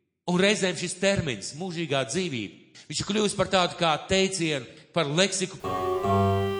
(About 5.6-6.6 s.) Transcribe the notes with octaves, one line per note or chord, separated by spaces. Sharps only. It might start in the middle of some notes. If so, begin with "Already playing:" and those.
F#2 G4
F#4
G4
G2